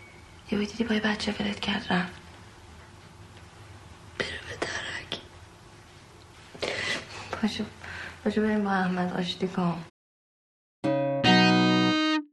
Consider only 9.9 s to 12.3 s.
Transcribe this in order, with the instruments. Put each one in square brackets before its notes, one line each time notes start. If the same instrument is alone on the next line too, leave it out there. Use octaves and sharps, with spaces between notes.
[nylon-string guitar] C#3 D#4
[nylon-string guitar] B2 F#3 [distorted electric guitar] D#4